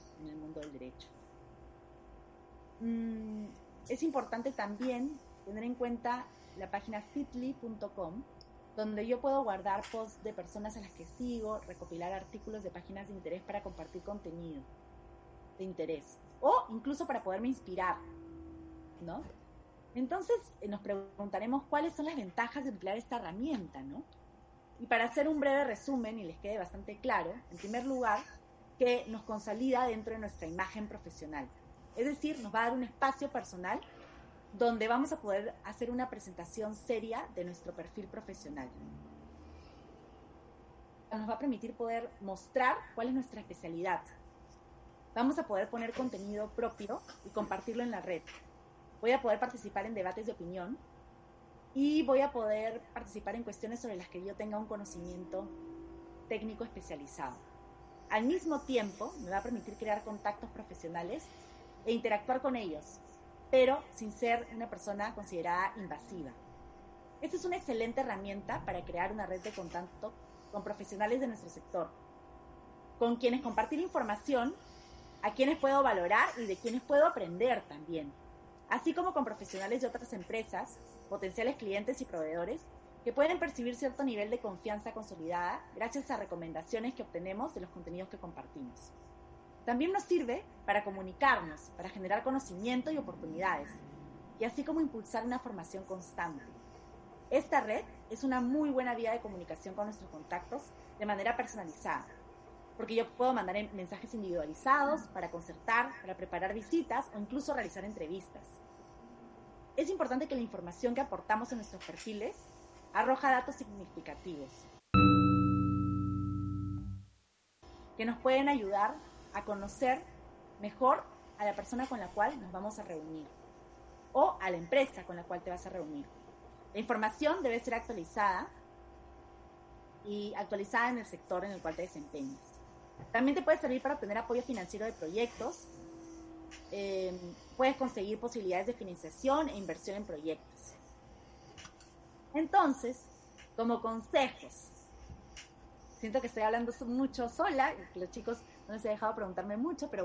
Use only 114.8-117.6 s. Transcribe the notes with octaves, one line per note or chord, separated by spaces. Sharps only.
B1 G2 E6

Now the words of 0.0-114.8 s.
en el mundo del derecho. Mm, es importante también tener en cuenta la página fitly.com, donde yo puedo guardar posts de personas a las que sigo, recopilar artículos de páginas de interés para compartir contenido de interés o incluso para poderme inspirar, ¿no? Entonces eh, nos preguntaremos cuáles son las ventajas de emplear esta herramienta, ¿no? Y para hacer un breve resumen y les quede bastante claro, en primer lugar, que nos consolida dentro de nuestra imagen profesional. Es decir, nos va a dar un espacio personal donde vamos a poder hacer una presentación seria de nuestro perfil profesional. Nos va a permitir poder mostrar cuál es nuestra especialidad. Vamos a poder poner contenido propio y compartirlo en la red. Voy a poder participar en debates de opinión y voy a poder participar en cuestiones sobre las que yo tenga un conocimiento técnico especializado. Al mismo tiempo, me va a permitir crear contactos profesionales e interactuar con ellos, pero sin ser una persona considerada invasiva. Esta es una excelente herramienta para crear una red de contacto con profesionales de nuestro sector, con quienes compartir información, a quienes puedo valorar y de quienes puedo aprender también, así como con profesionales de otras empresas, potenciales clientes y proveedores que pueden percibir cierto nivel de confianza consolidada gracias a recomendaciones que obtenemos de los contenidos que compartimos. También nos sirve para comunicarnos, para generar conocimiento y oportunidades, y así como impulsar una formación constante. Esta red es una muy buena vía de comunicación con nuestros contactos de manera personalizada, porque yo puedo mandar mensajes individualizados para concertar, para preparar visitas o incluso realizar entrevistas. Es importante que la información que aportamos en nuestros perfiles arroja datos significativos